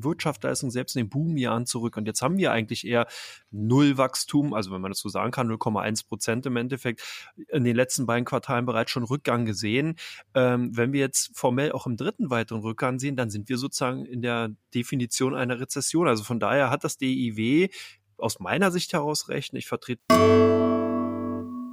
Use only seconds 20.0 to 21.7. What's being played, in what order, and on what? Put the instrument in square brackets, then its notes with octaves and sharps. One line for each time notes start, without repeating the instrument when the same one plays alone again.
[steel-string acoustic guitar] G2 E4 A4 [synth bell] B3 C#6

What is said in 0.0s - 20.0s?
Wirtschaftsleistung selbst in den Boomjahren zurück. Und jetzt haben wir eigentlich eher Nullwachstum, also wenn man das so sagen kann, 0,1 Prozent im Endeffekt, in den letzten beiden Quartalen bereits schon Rückgang gesehen. Ähm, wenn wir jetzt formell auch im dritten weiteren Rückgang sehen, dann sind wir sozusagen in der Definition einer Rezession. Also von daher hat das DIW aus meiner Sicht heraus recht. Ich vertrete